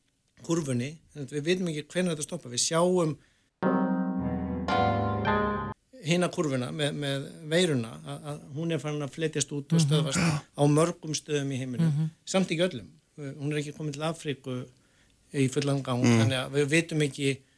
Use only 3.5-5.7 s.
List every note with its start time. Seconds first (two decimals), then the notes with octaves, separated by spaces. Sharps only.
3.63 D#3 F#3 G3 C4
4.18 E2 B2
4.68 D#2 G#2 C#3 B3 D4 F4
5.25 C#2 G#3 G5 A5